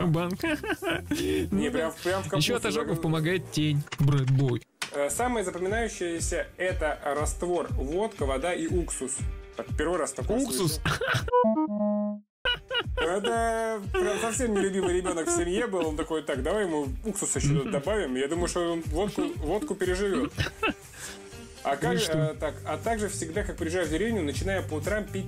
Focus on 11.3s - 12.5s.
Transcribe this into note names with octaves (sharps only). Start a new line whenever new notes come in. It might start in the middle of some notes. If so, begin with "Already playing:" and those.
B4
A3
D#4
G#3
G#3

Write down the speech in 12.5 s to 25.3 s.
Это прям совсем нелюбимый ребенок в семье был. Он такой, так, давай ему уксус еще добавим. Я думаю, что он водку, водку переживет. А, как, э, так, а также всегда, как приезжаю в деревню, начинаю по утрам пить